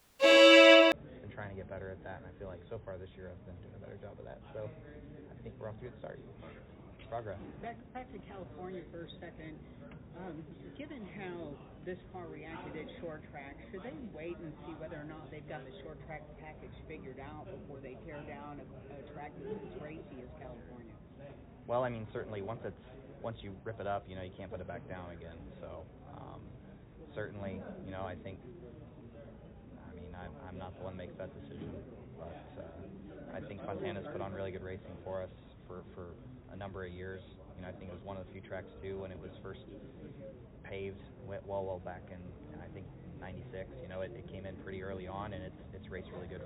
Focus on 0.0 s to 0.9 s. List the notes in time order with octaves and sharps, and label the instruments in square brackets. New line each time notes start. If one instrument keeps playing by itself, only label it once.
[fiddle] E4 C#5